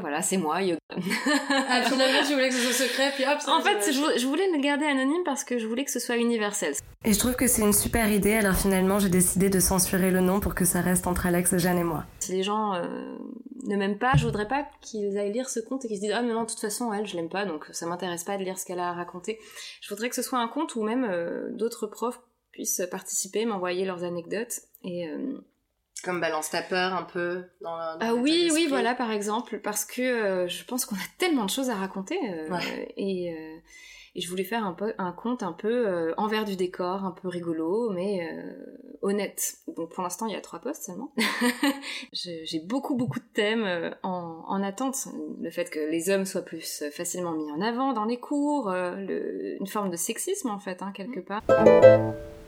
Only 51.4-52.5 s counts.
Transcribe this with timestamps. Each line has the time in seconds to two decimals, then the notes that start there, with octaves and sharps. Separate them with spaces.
51.49 C5 E5
51.57 E3 A3
51.66 B4 D5
51.82 A2 C5 E5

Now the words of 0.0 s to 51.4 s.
Voilà, c'est moi, Yoga. Ah, finalement, tu voulais que ce soit secret, puis hop. ça, En fait, je- je, vou- je voulais le garder anonyme parce que je voulais que ce soit universel. Et je trouve que c'est une super idée, alors finalement j'ai décidé de censurer le nom pour que ça reste entre Alex, Jeanne et moi. Si les gens euh, ne m'aiment pas, je voudrais pas qu'ils aillent lire ce compte et qu'ils se disent ah mais non de toute façon elle je l'aime pas donc ça m'intéresse pas de lire ce qu'elle a à raconter. Je voudrais que ce soit un compte où même euh, d'autres profs puissent participer, m'envoyer leurs anecdotes et euh, Comme balance ta peur un peu dans, dans ah oui oui voilà par exemple parce que euh, je pense qu'on a tellement de choses à raconter euh, Ouais. et euh, et je voulais faire un, peu, un compte un peu euh, envers du décor, un peu rigolo, mais euh, honnête. Donc pour l'instant, il y a trois posts seulement. J'ai beaucoup beaucoup de thèmes euh, en, en attente. Le fait que les hommes soient plus facilement mis en avant dans les cours, euh, le- une forme de sexisme en fait, hein, quelque part.